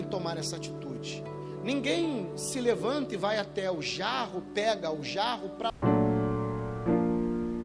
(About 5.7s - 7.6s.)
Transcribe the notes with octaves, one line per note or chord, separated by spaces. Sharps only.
A#2 F#3 A3 D4
F3 A#3 D4 F4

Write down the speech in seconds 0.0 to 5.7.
em tomar essa atitude. Ninguém se levanta e vai até o jarro, pega o jarro para